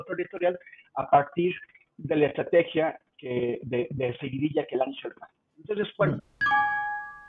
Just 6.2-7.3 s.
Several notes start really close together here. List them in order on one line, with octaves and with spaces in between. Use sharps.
G#6 D6 G#5